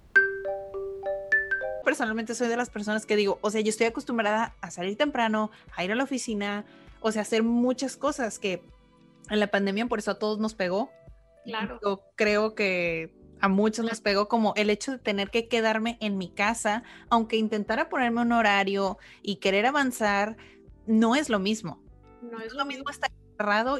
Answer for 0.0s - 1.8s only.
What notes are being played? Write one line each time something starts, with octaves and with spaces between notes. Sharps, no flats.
G4 G6
D5 G5
G4
D5 G5
G4 A6
G6
C5 D#5 G5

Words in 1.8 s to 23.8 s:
personalmente soy de las personas que digo, o sea, yo estoy acostumbrada a salir temprano, a ir a la oficina, o sea, hacer muchas cosas que en la pandemia por eso a todos nos pegó. Claro. Yo creo que a muchos nos pegó como el hecho de tener que quedarme en mi casa, aunque intentara ponerme un horario y querer avanzar, no es lo mismo. No es lo mismo estar cerrado